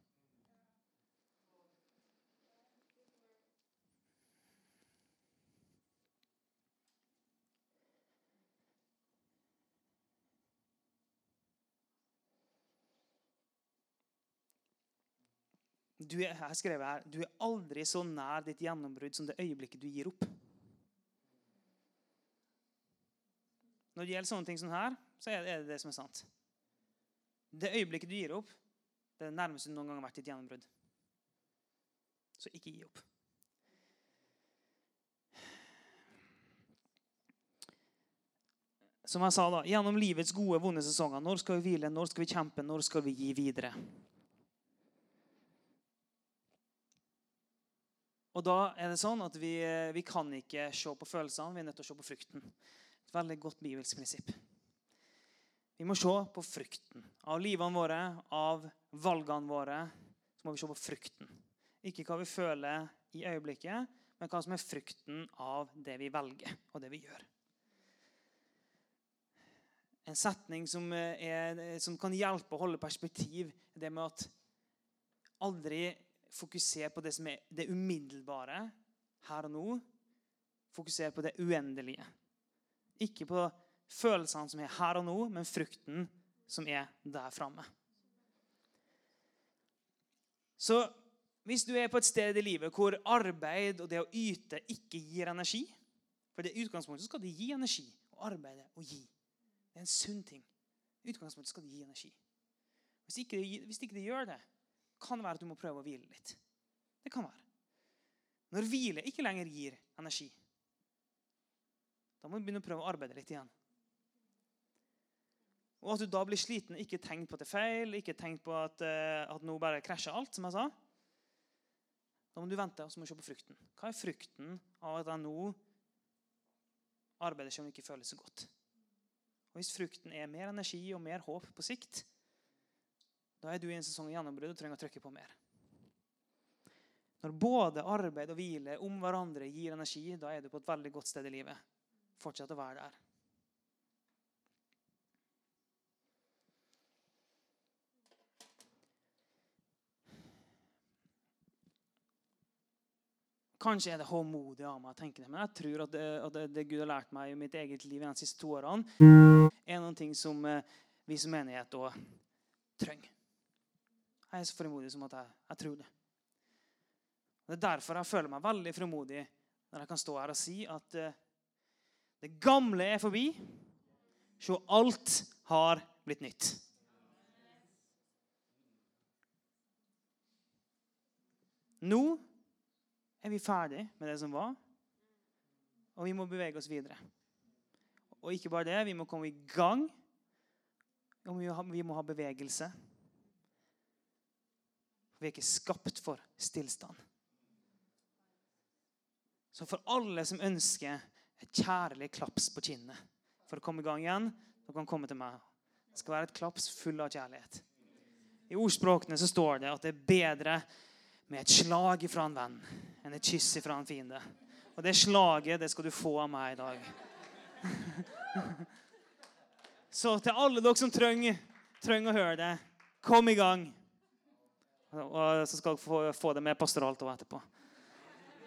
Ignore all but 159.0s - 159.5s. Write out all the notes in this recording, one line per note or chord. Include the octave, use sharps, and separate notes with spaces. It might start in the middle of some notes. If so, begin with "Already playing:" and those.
Already playing: D#3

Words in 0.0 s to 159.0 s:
Du er, jeg skrevet her, du er aldri så nær ditt gjennombrudd som det øyeblikket du gir opp. Når det gjelder sånne ting som her, så er det det som er sant. Det øyeblikket du gir opp, det er det nærmeste du noen gang har vært ditt gjennombrudd. Så ikke gi opp. Som jeg sa da, Gjennom livets gode, vonde sesonger. Når skal vi hvile? Når skal vi kjempe? Når skal vi gi videre? Og da er det sånn at vi, vi, kan ikke se på følelsene, vi er nødt til å se på frukten. Et veldig godt bibelsk prinsipp. Vi må se på frukten. Av livene våre, av valgene våre, så må vi se på frukten. Ikke hva vi føler i øyeblikket, men hva som er frukten av det vi velger, og det vi gjør. En setning som, er, som kan hjelpe å holde perspektiv, er det med at aldri Fokuser på det som er det umiddelbare her og nå. Fokuser på det uendelige. Ikke på følelsene som er her og nå, men frukten som er der framme. Så hvis du er på et sted i livet hvor arbeid og det å yte ikke gir energi For i utgangspunktet skal det gi energi å arbeide og gi. Det er en sunn ting. I utgangspunktet skal det gi energi. Hvis ikke, hvis ikke det gjør det, kan det være at du må prøve å hvile litt. Det kan være. Når hvile ikke lenger gir energi, da må vi begynne å prøve å arbeide litt igjen. Og at du da blir sliten, ikke tenk på at det er feil, ikke tenk på at, uh, at nå bare krasjer alt. som jeg sa. Da må du vente og så må du se på frukten. Hva er frukten av at jeg nå arbeider som ikke føles så godt? Og Hvis frukten er mer energi og mer håp på sikt, da er du i en sesong av gjennombrudd og trenger å trykke på mer. Når både arbeid og hvile om hverandre gir energi, da er du på et veldig godt sted i livet. Fortsett å være der. Kanskje er det håndmodig av meg å tenke det, men jeg tror at det, at det, Gud har lært meg i mitt eget liv de siste to årene,